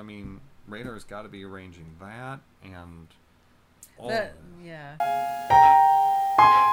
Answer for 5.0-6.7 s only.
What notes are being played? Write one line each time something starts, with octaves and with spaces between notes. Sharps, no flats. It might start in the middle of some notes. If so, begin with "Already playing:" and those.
Already playing: F5 G#5
G5 A#5
G#5 C6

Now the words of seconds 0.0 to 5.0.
mean, Radar's got to be arranging that and all. The- yeah.